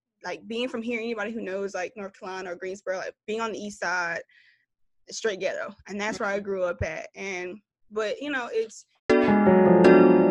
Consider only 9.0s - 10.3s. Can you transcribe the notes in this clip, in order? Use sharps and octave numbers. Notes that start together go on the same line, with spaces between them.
B3 D4 F#4 A4 D5
G#3
F#3
F3
B3 D4 F#4 A4 D5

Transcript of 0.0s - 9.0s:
like being from here. Anybody who knows like North Carolina or Greensboro, like being on the east side, straight ghetto, and that's where I grew up at. And but you know, it's